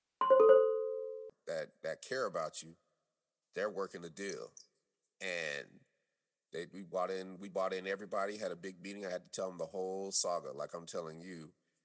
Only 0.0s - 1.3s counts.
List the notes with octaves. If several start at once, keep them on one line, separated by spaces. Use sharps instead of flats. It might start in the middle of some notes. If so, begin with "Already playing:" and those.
C6
C5
A4
C5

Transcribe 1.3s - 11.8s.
that that care about you, they're working the deal. And they we bought in, we bought in everybody, had a big meeting. I had to tell them the whole saga, like I'm telling you.